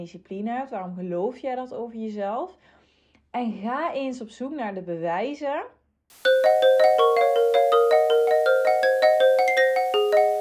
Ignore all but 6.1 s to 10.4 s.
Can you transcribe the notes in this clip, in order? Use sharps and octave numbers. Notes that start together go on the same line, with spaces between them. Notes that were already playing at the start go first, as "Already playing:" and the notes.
C5 F#6
D#5 F#5
C5
D#5 F#5
A#4 C#6
C#5 F5
A#4
C#5 F5
A#4 D#6
D#5 F#5
A#4
D#5 F#5
C5 F6
D#5 F#5
C5 G#6
D#5 F#5
C5
F#5
C7
C5 A#6
F#5
G#4
D#5 F#5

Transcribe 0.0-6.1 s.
discipline hebt? Waarom geloof jij dat over jezelf? En ga eens op zoek naar de bewijzen